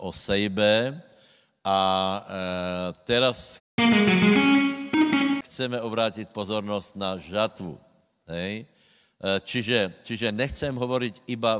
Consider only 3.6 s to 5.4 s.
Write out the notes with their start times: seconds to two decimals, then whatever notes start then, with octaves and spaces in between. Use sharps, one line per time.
3.79 A#3
3.92 G#3
4.08 F#3
4.22 G#3
4.36 C#4
4.94 D#4
5.13 C#4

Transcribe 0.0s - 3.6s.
o sejbe a eh, teraz